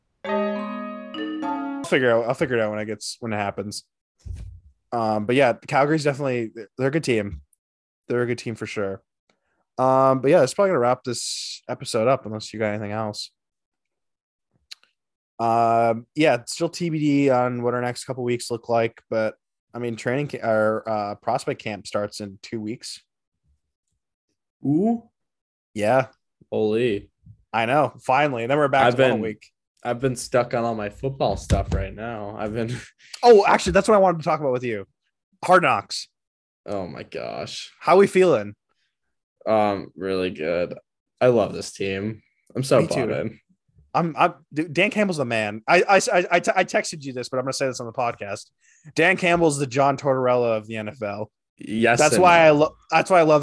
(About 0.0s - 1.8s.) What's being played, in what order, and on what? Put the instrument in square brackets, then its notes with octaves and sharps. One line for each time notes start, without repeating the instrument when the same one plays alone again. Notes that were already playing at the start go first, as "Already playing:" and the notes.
[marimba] G#3 G4 A5 [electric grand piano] C#5 D#5
[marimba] B3 C6
D#4 A4
[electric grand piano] C#4 [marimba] F5 A5 D#6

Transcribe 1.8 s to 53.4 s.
figure out. I'll figure it out when it gets when it happens. Um, but yeah, Calgary's definitely they're a good team. They're a good team for sure. Um, but yeah, it's probably gonna wrap this episode up unless you got anything else. Um, yeah, it's still TBD on what our next couple weeks look like, but I mean, training ca- our uh, prospect camp starts in two weeks. Ooh. Yeah, Holy. I know. Finally, and then we're back I've to one been- week. I've been stuck on all my football stuff right now. I've been Oh, actually, that's what I wanted to talk about with you. Hard knocks. oh my gosh. How we feeling? Um, really good. I love this team. I'm so Me too. bought in. I'm, I'm dude, Dan Campbell's the man. I I, I, I, I texted you this, but I'm gonna say this on the podcast. Dan Campbell's the John Tortorella of the NFL. Yes. That's why I love. That's why I love